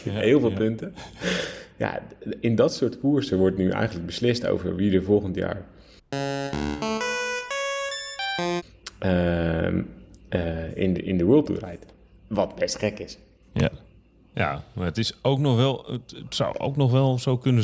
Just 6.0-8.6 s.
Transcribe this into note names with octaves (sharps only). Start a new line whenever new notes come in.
C#3
D2
A3
B4
C#5
A6
G5
F3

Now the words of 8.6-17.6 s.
ehm, eh, in, de, in de World Tour rijdt. Wat best gek is. ja. Ja, maar het, is ook nog wel, het, het zou ook nog wel zo kunnen